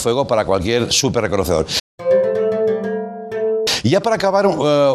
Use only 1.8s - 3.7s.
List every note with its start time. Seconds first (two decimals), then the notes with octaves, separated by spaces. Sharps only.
1.99 F3
2.11 G3
2.24 A3
2.35 A3
2.52 A3
2.67 G3
2.84 A#3
3.32 A3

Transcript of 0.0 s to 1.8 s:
fuego para cualquier súper reconocedor.